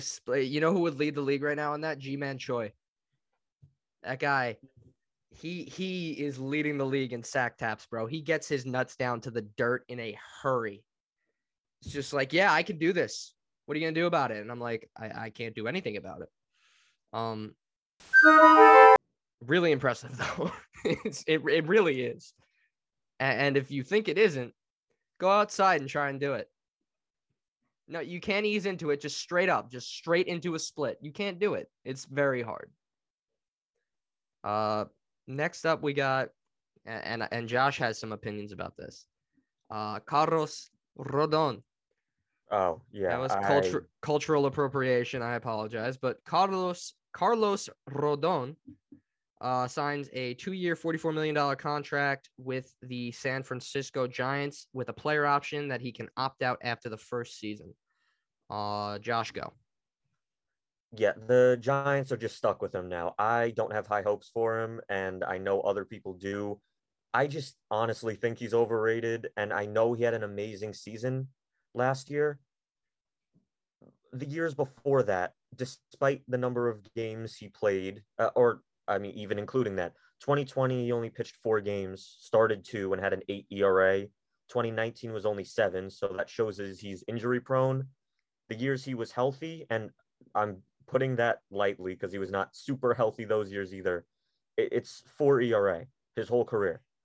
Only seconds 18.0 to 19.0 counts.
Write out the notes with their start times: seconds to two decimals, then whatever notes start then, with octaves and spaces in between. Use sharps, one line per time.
18.13 G6
18.23 D#4 D#6 F#6
18.39 D#4 B5 D#6
18.55 A4 G5 B5
18.72 C5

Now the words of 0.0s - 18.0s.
split? You know who would lead the league right now on that? Ji-Man Choi. That guy. He he is leading the league in sack taps, bro. He gets his nuts down to the dirt in a hurry. It's just like, yeah, I can do this. What are you gonna do about it? And I'm like, I, I can't do anything about it. Um,